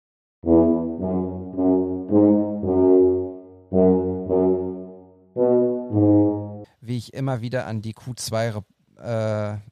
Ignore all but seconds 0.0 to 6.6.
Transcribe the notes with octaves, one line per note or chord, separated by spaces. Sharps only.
E2
F#2
F#2
G#2
F#2
F#2
F#2
B2
G#2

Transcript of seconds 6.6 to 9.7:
wie ich immer wieder an die Q2 äh,